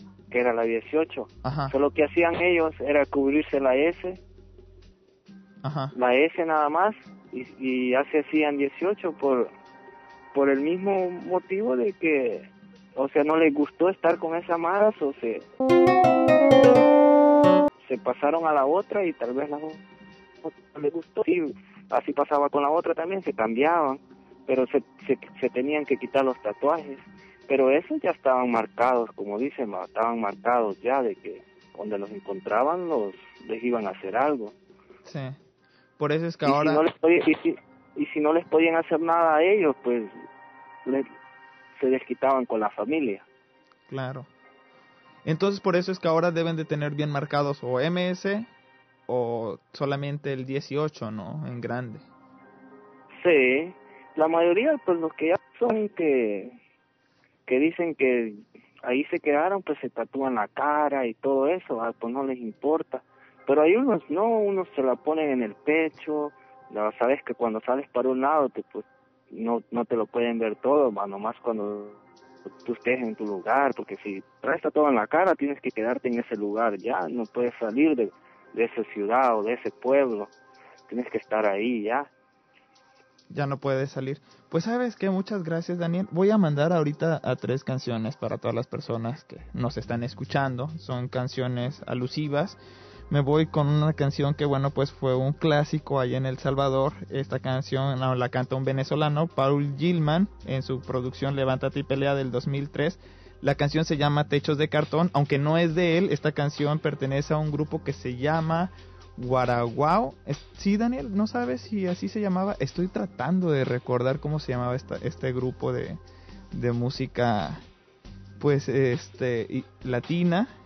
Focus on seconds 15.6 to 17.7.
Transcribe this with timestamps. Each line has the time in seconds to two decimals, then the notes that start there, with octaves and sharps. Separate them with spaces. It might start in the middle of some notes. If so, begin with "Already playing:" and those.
Already playing: C4
15.69 F4
15.87 F#4
16.04 C4 E4
16.28 D#4
16.40 C#4
16.51 C4
16.63 B3
16.75 C4 D4
17.44 F#3